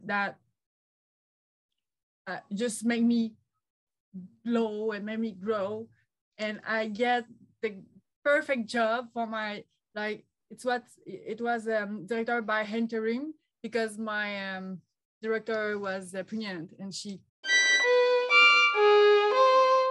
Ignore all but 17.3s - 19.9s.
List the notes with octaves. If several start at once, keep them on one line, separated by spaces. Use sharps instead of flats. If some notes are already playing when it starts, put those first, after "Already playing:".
G6 B6
B4
D6 F6
G#4
C5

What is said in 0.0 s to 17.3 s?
that uh, just make me blow and make me grow, and I get the perfect job for my like it's what it was um director by interim because my um director was uh, pregnant and she